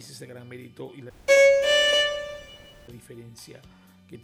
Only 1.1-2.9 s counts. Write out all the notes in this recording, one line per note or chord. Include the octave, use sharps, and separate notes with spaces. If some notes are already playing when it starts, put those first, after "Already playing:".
C#5
D5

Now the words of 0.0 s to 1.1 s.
ese es el gran mérito y la